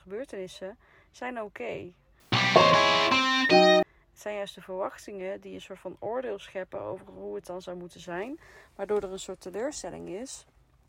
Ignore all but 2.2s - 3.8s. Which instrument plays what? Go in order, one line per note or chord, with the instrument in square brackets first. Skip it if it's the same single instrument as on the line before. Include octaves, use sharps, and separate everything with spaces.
[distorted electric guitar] B1 G3
[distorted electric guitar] E2 C5 [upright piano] C#5 D#5 C6
[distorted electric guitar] E4 G#4
[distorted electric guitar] C4 [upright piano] C6
[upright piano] F#3 D#4 G5 [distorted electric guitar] D#5